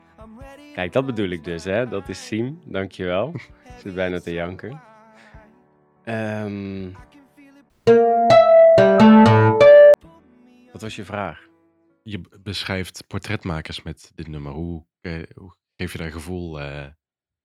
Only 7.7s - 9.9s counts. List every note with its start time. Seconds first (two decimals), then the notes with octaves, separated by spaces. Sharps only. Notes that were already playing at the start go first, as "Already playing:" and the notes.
7.87 A#3
8.30 E5
8.78 G3
9.00 A3
9.26 A2
9.61 D5